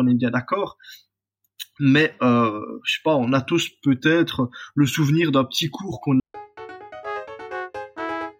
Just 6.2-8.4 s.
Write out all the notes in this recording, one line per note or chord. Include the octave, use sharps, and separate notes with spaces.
G#4
F#4 A4
F#4
G#4
D#5 F#5
G#4 C#5 E5
C5 D#5
A4 C#5
F#4 A4
F#4 G#4 C5
G#4 C5
E4 F#4 A4
G#4
G#4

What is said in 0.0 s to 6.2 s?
On est bien d'accord mais euh, je sais pas, on a tous peut-être le souvenir d'un petit cours qu'on